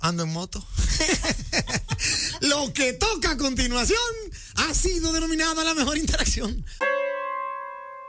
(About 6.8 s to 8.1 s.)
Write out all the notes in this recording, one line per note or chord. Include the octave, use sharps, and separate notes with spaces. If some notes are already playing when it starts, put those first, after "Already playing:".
C5 C#5 B5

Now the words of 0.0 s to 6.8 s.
Ando en moto. Lo que toca a continuación ha sido denominada la mejor interacción.